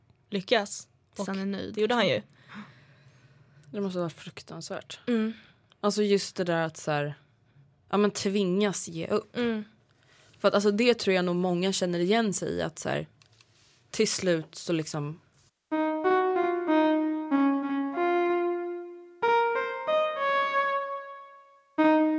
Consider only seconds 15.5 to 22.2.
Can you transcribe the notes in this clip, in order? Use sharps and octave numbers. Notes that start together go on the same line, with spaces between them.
D#4
F#4
F4
D#4
C#4
C#4
F4
A#4
C5
D#5
C#5
D#4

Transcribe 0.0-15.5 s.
lyckas. Tills han är nöjd. Det gjorde han ju. Det måste ha varit fruktansvärt. Mm. Alltså just det där att så här, ja men tvingas ge upp. Mm. För att alltså det tror jag nog många känner igen sig i att så här, till slut så liksom,